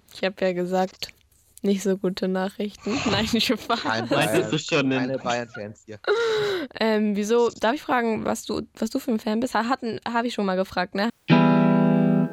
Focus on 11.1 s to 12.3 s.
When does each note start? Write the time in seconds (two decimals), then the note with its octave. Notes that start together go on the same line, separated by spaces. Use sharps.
11.30 E3 G3 B3 E4 G#4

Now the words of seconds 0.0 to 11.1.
Ich habe ja gesagt, nicht so gute Nachrichten. Nein, Spaß. Ein Bayern, du schon keine Bayern-Fans hier. Ähm, wieso, darf ich fragen, was du, was du für ein Fan bist? Hatten, habe ich schon mal gefragt, ne?